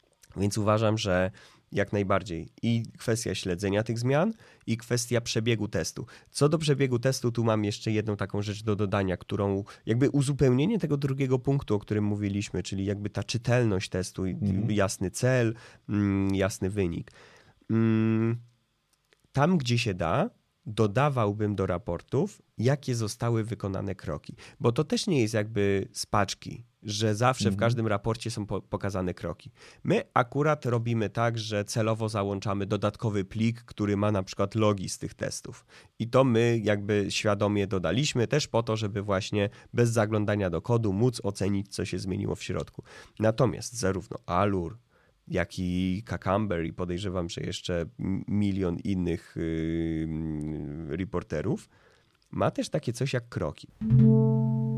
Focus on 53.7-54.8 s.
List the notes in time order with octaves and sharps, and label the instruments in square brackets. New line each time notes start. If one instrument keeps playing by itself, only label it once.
[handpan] A3
C3
A3